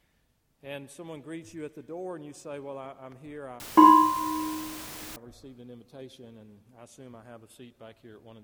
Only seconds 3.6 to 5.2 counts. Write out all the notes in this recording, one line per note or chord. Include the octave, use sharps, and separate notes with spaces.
D#4 B5 C6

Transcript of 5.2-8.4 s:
received an invitation, and I assume I have a seat back here at one of